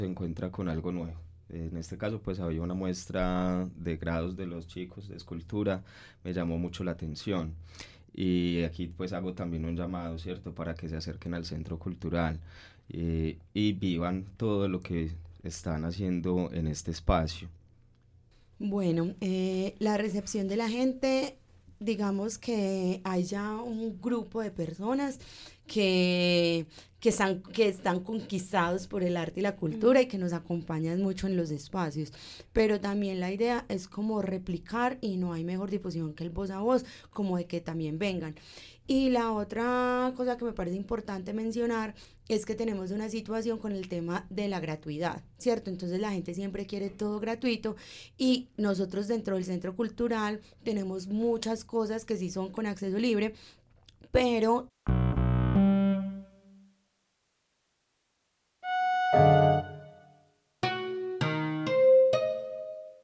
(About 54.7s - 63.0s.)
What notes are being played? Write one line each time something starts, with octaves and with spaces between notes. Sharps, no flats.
B1
B1
G3
F#5
F#2 D3 G#4 D#5 F5
F#4
D#3
C5
D#5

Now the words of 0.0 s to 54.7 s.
encuentra con algo nuevo. En este caso pues había una muestra de grados de los chicos de escultura, me llamó mucho la atención. Y aquí pues hago también un llamado, ¿cierto?, para que se acerquen al centro cultural eh, y vivan todo lo que están haciendo en este espacio. Bueno, eh, la recepción de la gente, digamos que hay ya un grupo de personas que, que, están, que están conquistados por el arte y la cultura y que nos acompañan mucho en los espacios. Pero también la idea es como replicar y no hay mejor difusión que el voz a voz, como de que también vengan. Y la otra cosa que me parece importante mencionar es que tenemos una situación con el tema de la gratuidad, ¿cierto? Entonces la gente siempre quiere todo gratuito y nosotros dentro del centro cultural tenemos muchas cosas que sí son con acceso libre, pero